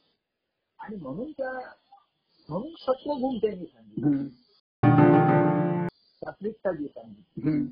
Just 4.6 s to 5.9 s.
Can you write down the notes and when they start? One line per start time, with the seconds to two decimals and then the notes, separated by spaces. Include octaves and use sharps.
4.83 B2 D#3 G#3 D4
4.98 D3 F3
5.13 D#3
5.29 D3 F3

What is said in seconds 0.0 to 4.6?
आणि म्हणून त्या म्हणून सत्वगुण त्यांनी सांगितलं.